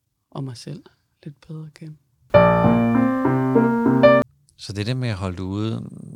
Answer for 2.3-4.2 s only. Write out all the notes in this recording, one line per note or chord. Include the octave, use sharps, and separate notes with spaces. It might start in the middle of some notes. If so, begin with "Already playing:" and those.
A#1 D5
A#2
C4
C3
A#3
C3
D5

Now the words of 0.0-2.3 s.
Og mig selv lidt bedre at kende.